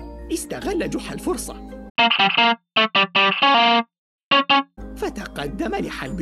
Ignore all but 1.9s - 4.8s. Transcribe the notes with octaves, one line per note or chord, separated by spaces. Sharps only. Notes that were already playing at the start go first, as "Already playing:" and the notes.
A#3
G3
A#3
A3
G3
G3
C#4
A#3
C#4
C#4